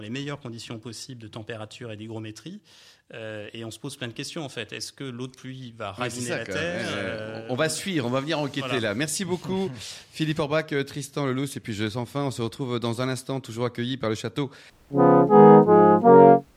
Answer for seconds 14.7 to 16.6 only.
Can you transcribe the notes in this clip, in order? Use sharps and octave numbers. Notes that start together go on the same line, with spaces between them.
C#3 F3 B3
D#3 G#3 B3 D#4 G#4
G#2 F3 G#3
C#3 F#3 A#3